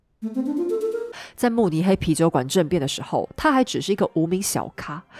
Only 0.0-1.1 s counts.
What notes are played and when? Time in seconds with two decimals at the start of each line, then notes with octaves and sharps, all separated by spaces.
0.22 A3
0.35 C4
0.46 D4
0.57 F4
0.70 A4
0.82 A4
0.92 A#4